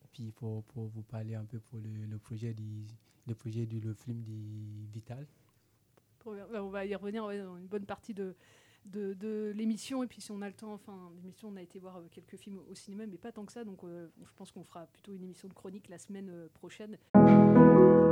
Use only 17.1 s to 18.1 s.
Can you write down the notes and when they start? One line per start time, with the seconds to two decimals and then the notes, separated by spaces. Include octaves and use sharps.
17.14 E1 E2 E3 G#3
17.55 E1 E2 E3 B3
17.76 F#4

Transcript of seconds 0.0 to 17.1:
Puis pour, pour vous parler un peu pour le, le projet du le projet du le film du Vital. Bah, On va y revenir dans une bonne partie de, de, l'émission. Et puis si on a le temps, enfin, l'émission, on a été voir euh, quelques films au cinéma, mais pas tant que ça. Donc euh, je pense qu'on fera plutôt une émission de chronique la semaine euh, prochaine,